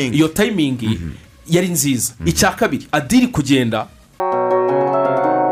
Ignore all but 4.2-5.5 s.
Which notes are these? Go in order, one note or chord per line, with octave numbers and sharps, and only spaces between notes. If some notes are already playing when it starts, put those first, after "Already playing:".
Already playing: F#3 G5
B2
F#3
C#3 G#5
A5
F#3
E5
C3 F5
F#5
D#3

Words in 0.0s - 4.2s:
tayimingi yari nziza. Icya kabiri adiri kugenda